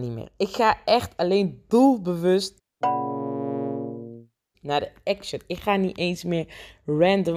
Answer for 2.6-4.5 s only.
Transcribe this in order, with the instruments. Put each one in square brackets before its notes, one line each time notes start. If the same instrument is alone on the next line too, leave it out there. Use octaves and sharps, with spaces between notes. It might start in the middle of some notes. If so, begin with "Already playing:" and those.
[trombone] A#2 [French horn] C#3 [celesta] D5 B5 [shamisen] F#5